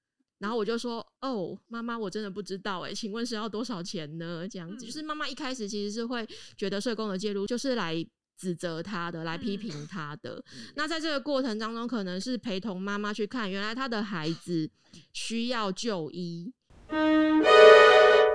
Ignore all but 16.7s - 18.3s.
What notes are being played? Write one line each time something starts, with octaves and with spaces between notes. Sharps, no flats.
D#4
G#4 A4 B4 D5 D#5 F#5